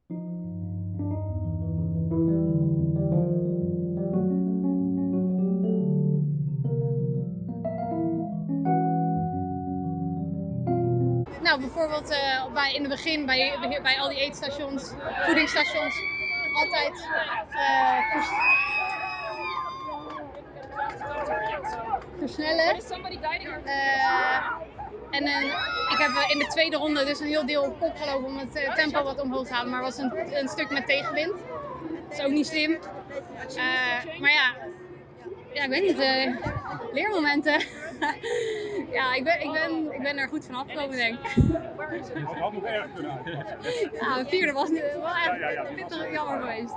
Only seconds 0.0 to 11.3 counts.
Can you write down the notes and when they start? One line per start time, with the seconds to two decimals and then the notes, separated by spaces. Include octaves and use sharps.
0.10 F3 D#4
0.28 F3
0.44 G2
0.61 G2
0.78 G2
0.94 G2 D4
1.10 E2 D#4
1.28 E2
1.45 E3
1.62 E3
1.78 C#3
1.95 E3
2.11 F2 E3 E4
2.28 G3
2.46 D3
2.62 G3
2.79 F2
2.96 G3
3.12 D#3 F3 F4
3.29 D#3
3.45 G3
3.62 F#2
3.80 G3
3.97 G3
4.13 F#3 A3 F#4
4.30 C#4
4.47 A3
4.64 C#4
4.80 G#2
4.97 C#4
5.13 F#3 F#4
5.30 F#3
5.38 G3 G4
5.47 A3
5.63 F#3 A3 A4
5.80 D3
5.98 D3
6.14 F3
6.31 C3
6.48 C3
6.64 C3 A#3 A#4
6.81 A#3
6.98 F3
7.14 G3
7.32 A2
7.48 A#3
7.65 A#3 E5
7.78 A#3 F5
7.91 E4 E5
7.98 E3
8.16 G#3
8.32 E3
8.49 C#4
8.65 E3 F#4 F#5
8.82 E3
8.99 G#3
9.16 F#2
9.33 F#2
9.50 C#3
9.66 F#2
9.84 E3
10.01 F#2
10.17 G3
10.34 G3
10.50 B2
10.67 C4 F4 F5
10.84 B2
11.00 C4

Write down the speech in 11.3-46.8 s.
Nou, bijvoorbeeld uh, bij, in het begin bij, bij, bij, al die eetstations, voedingsstations, altijd vers versnellen. Uh, en ik heb in de tweede ronde dus een heel deel op kop gelopen om het tempo wat omhoog te halen, maar was een, een stuk met tegenwind. Dat is ook niet slim. maar ja, ja, ik weet niet, uh, leermomenten. ja, ik ben, ik, ben, ik ben er goed van afgekomen, denk ik. Het had nog erg kunnen uit. Ja, een vierde was wel echt ja, ja, ja, pittig jammer geweest.